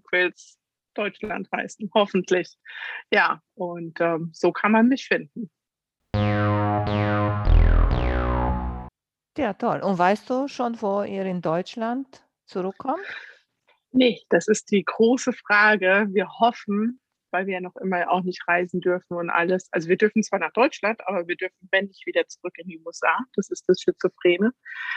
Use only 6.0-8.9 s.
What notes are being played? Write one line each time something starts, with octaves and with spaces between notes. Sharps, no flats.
G#2
G#2
E1
B1